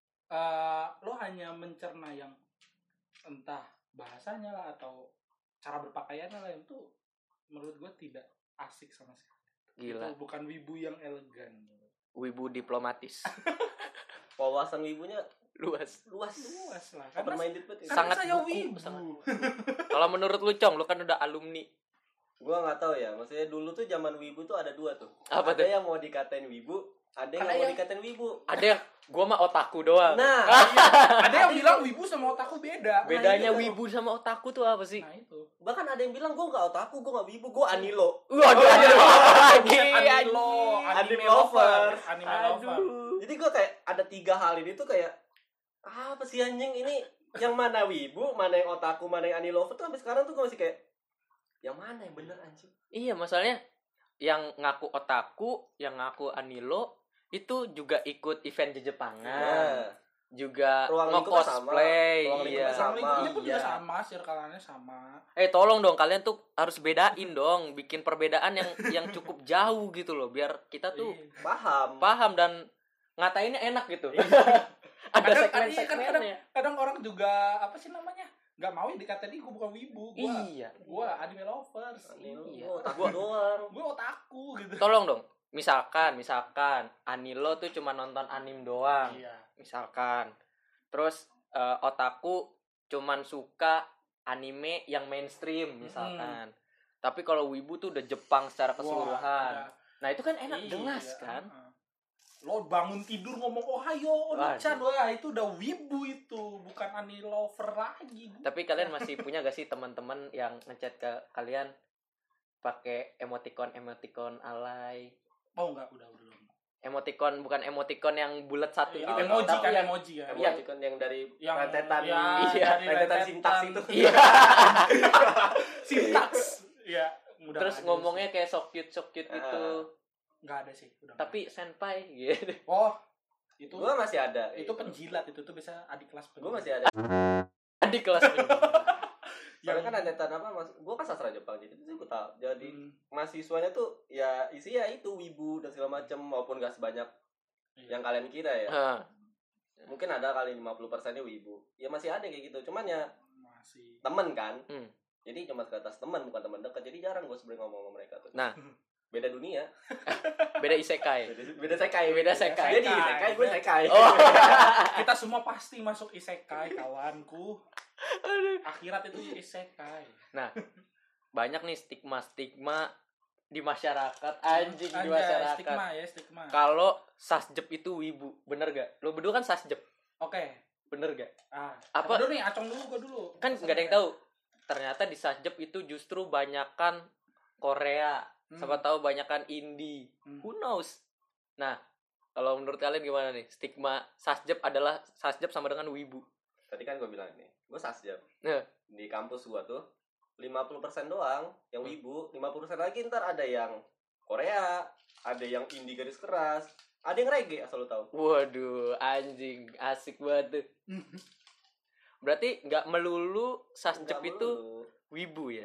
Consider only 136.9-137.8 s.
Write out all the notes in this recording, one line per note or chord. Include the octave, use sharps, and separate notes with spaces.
A2
A#2
F#2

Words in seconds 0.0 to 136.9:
eh, lo hanya mencerna yang entah bahasanya lah atau cara berpakaiannya lah yang tuh menurut gue tidak asik sama sekali. gila Itu bukan wibu yang elegan. wibu diplomatis Wawasan wibunya luas luas. Luas lah. Karena, ya. karena Sangat saya buku, wibu. sangat kalau menurut lu cong lu kan udah alumni Gua nggak tahu ya. Maksudnya dulu tuh zaman wibu tuh ada dua tuh. Apa ada tuh? yang mau dikatain wibu, ada yang nggak mau yang- dikatain wibu. ada yang gua mah otaku doang Nah, Ada yang bilang wibu sama otaku beda. bedanya itu. wibu sama otaku tuh apa sih Nah itu. bahkan ada yang bilang gua nggak otaku, gua nggak wibu, gua anilo. Waduh, Iya. lagi Anime Anime anime lover, anime lover. Jadi gua kayak ada tiga hal ini tuh kayak apa sih anjing ini yang mana wibu, mana yang otaku, mana yang anilover tuh sampai sekarang tuh gua masih kayak yang mana yang bener anjing? Iya, masalahnya yang ngaku otaku, yang ngaku anilo itu juga ikut event di Jepangan. Nah, Juga Ruang lingkupnya nge-cosplay. sama. Ruang Iya. lingkupnya Sama lingkungannya pun juga Iya. sama, circle-nya sama. Eh, tolong dong kalian tuh harus bedain dong, bikin perbedaan yang yang cukup jauh gitu loh, biar kita tuh Iya. paham. paham dan ngatainnya enak gitu. Iya. Ada Kadang- iya, kan kadang, segmen-segmennya. kadang orang juga apa sih namanya? Gak mau dikatain gue bukan wibu, gua Iya. gua anime lovers. Iya. Gua otaku doang. Gue otaku gitu. Tolong dong. Misalkan, misalkan Anilo tuh cuma nonton anim doang. Iya. misalkan terus eh, otaku cuman suka anime yang mainstream misalkan tapi kalau wibu tuh udah Jepang secara keseluruhan Wah, nah itu kan enak iya. jelas kan Heeh. Lo bangun tidur ngomong Ohayo, Onichan, wah itu udah wibu itu, bukan anime lover lagi. tapi kalian masih punya gak sih teman-teman yang ngechat ke kalian pakai emoticon emoticon alay Oh enggak, udah udah. udah. emoticon bukan emoticon yang bulat satu Iya, gitu emoji tapi kan yang- emoji ya. Iya. Emoticon yang dari Yang- rentetan ya, Iya, dari rentetan sintaks itu. iya Sintaks. Iya, mudah terus ngomongnya sih. kayak so cute so cute gitu nggak ada sih, udah. tapi senpai gitu ada. oh, itu Gua masih ada. itu penjilat itu tuh bisa adik kelas Gua masih ada.